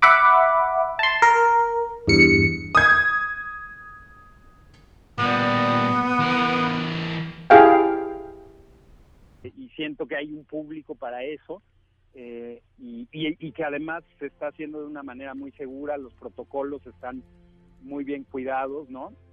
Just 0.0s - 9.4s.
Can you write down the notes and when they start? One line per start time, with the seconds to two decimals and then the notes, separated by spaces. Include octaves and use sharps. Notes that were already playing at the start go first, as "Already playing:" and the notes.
0.02 E5 F#5 B5 D6
0.99 A5 C6
1.22 A#4
2.08 E2 G2 C#7
2.75 D#6 G#6
5.18 A#2 G3 B3
6.19 E3 A#4
7.50 E4 G4 G#4 F5 G5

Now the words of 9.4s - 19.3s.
eh, y siento que hay un público para eso eh, y, y- y que además se está haciendo de una manera muy segura, los protocolos están muy bien cuidados, ¿no?